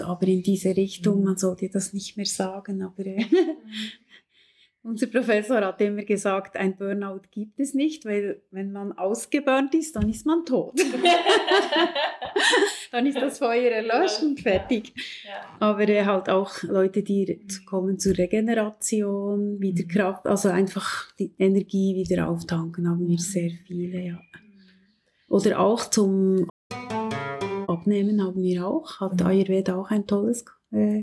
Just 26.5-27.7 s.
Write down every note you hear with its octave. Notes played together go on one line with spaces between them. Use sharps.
B3
A3
C#3
G3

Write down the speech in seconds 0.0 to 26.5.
aber in diese Richtung, mhm. man sollte das nicht mehr sagen, aber äh, mhm. Unser Professor hat immer gesagt, ein Burnout gibt es nicht, weil wenn man ausgeburnt ist, dann ist man tot. dann ist das Feuer erlöscht und fertig. Aber äh, halt auch Leute, die kommen zur Regeneration, wieder mhm. Kraft, also einfach die Energie wieder auftanken, haben wir sehr viele, ja. Oder auch zum